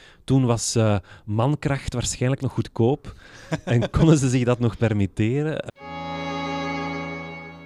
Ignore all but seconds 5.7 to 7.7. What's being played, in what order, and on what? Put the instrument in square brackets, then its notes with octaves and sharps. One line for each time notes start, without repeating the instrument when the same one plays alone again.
[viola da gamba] E2 C#4 C#5 [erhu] G#4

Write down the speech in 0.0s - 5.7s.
toen was uh, mankracht waarschijnlijk nog goedkoop en konden ze zich dat nog permitteren.